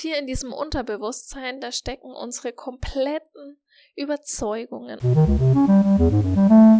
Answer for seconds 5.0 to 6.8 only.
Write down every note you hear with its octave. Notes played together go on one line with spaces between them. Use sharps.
B2
D#3
C#2
C3
C#4
G3
G3
E2
G#2
F#2
G3
A3